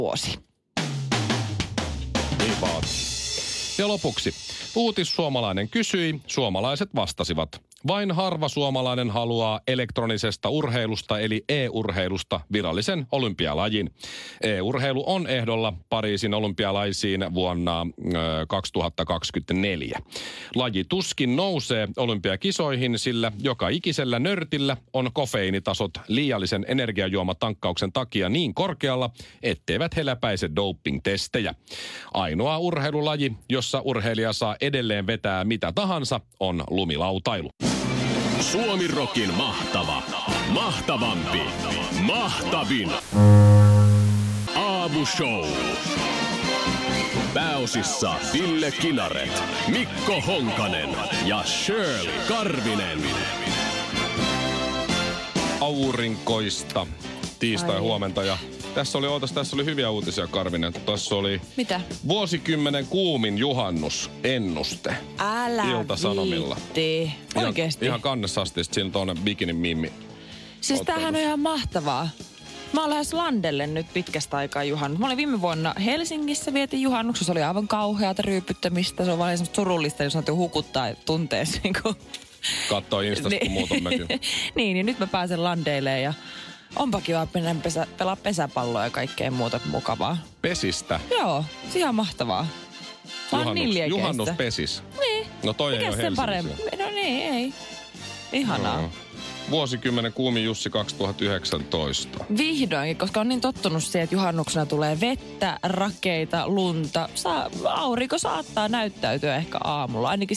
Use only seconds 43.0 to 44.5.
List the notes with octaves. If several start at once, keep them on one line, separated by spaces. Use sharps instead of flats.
G#2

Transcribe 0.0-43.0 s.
vuosi. Niin. Ja lopuksi. Uutissuomalainen kysyi, suomalaiset vastasivat. Vain harva suomalainen haluaa elektronisesta urheilusta eli e-urheilusta virallisen olympialajin. E-urheilu on ehdolla Pariisin olympialaisiin vuonna ö, 2024. Laji tuskin nousee olympiakisoihin, sillä joka ikisellä nörtillä on kofeiinitasot liiallisen energiajuomatankkauksen takia niin korkealla, etteivät he läpäise doping-testejä. Ainoa urheilulaji, jossa urheilija saa edelleen vetää mitä tahansa, on lumilautailu. Suomi Rokin mahtava, mahtavampi, mahtavin